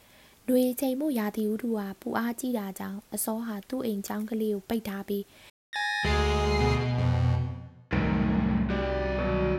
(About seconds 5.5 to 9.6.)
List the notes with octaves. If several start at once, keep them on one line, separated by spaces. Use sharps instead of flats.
G#5 A6 A#6
D2 G#3 G#4 C7
B2
F2
C2 F#2 A2 D#3 B4 D7
G3 F#4 D5
B2 F#3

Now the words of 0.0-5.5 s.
နှွေချိန်မှုရာသီဥတုဟာပူအားကြီးတာကြောင့်အစောဟာသူ့အိမ်ချောင်းကလေးကိုပိတ်ထားပြီး